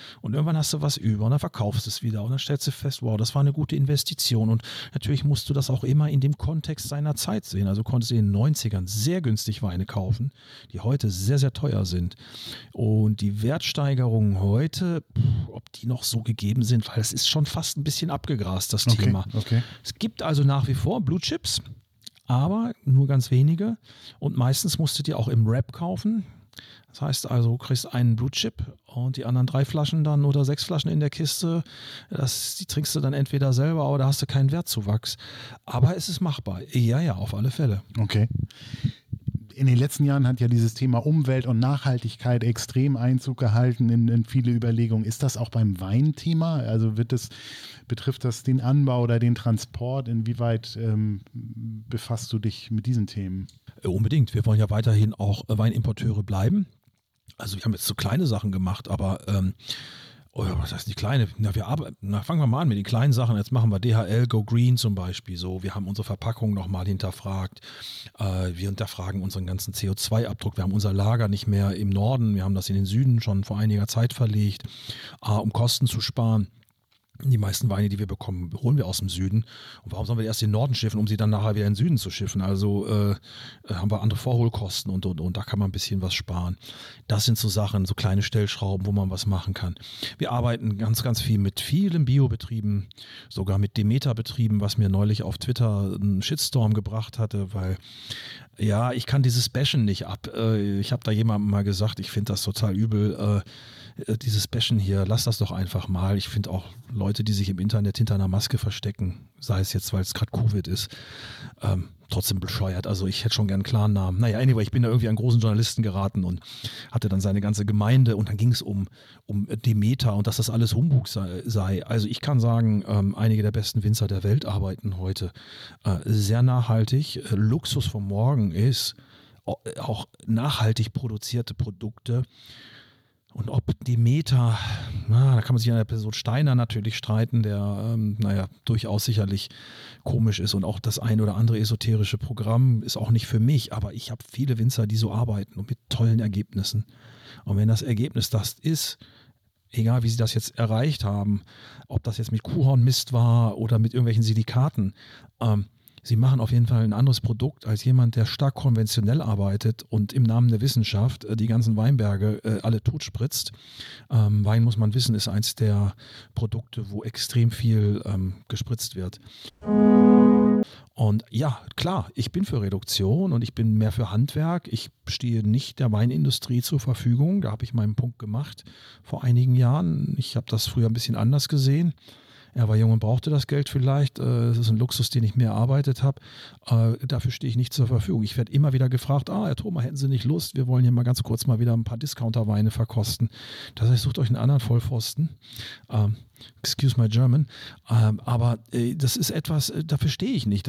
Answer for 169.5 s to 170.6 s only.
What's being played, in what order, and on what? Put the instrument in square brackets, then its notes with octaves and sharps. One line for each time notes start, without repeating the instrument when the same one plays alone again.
[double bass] G#3 B3